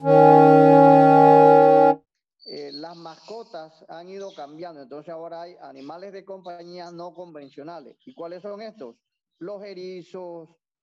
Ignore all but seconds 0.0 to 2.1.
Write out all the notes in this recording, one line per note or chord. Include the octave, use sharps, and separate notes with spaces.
D#3 C#4